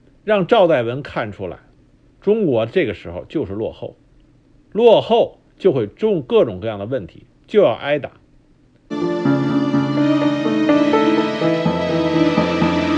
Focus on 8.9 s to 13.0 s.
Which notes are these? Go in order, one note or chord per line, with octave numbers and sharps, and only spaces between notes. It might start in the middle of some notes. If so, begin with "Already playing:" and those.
Already playing: F3 A3 D4 D5
F3
C#3
C#3
C#3
D4 D#4 D#5
D4
A3
D4 E4 E5
A4
E4 E5
A4
E3 E4 E5
F2
D#4 D#5
E3
E3 D4 D5
F2
F2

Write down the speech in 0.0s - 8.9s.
让赵代文看出来，中国这个时候就是落后，落后就会种各种各样的问题，就要挨打。